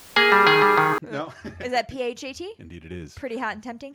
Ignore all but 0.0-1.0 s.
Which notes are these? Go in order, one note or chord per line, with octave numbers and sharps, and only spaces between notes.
A#3 G#4 G#5
G3
D#3 G#4 G#5
G3
D#3